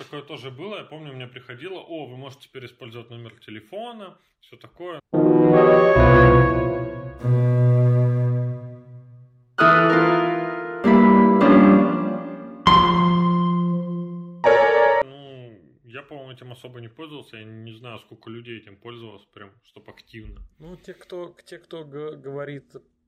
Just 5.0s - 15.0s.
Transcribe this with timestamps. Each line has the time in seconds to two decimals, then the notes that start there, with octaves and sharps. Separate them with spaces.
5.14 B2 D#3 F3
5.54 G4 C#5 D#5
5.96 C2 B2 F3 E4 B4
7.20 B2
9.58 E3 E4 A4 D#6 F6 F#6
9.90 F4 A#4
10.84 G2 A#3 E4 B5
11.41 F3 G3 A#3 C#4 D4
12.67 F3 C6
14.44 A4 A#4 C#5 D5 G#5 A#5